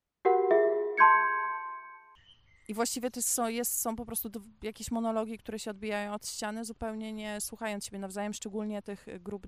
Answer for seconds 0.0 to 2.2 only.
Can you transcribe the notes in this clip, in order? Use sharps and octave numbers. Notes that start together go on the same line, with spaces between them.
F#4 G4 A#4 F#5
F4 G#4 E5
A5 C6 G6 G#6 C#7